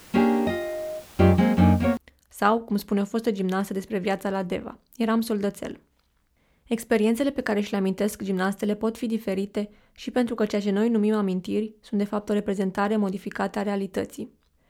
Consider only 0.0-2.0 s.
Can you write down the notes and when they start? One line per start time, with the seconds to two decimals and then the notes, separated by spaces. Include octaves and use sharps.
0.14 A#3 C#4 D4 G4 G#4
0.47 F4 D#5
1.19 F#2 G#3 A3 F4 G4 D5
1.37 F#3 G#3 A#3 C4
1.57 F#2 A#3 D4 D#4 A4 G#5
1.80 A#3 B3 A#4 C#5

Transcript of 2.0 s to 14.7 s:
Sau, cum spune o fostă gimnastă despre viața la Deva, eram soldățel. Experiențele pe care și le amintesc gimnastele pot fi diferite și pentru că ceea ce noi numim amintiri sunt de fapt o reprezentare modificată a realității.